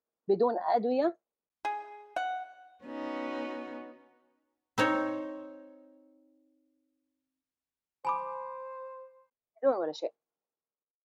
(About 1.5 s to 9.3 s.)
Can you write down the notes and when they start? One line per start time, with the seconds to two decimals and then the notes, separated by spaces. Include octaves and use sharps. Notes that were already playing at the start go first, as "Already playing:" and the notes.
1.65 G#4
2.16 F#5
2.84 B3 C#4 D#4 F#4
4.78 C4 D#4 C#5
8.05 C5 G#5 B5 D6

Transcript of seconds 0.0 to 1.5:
بدون أدوية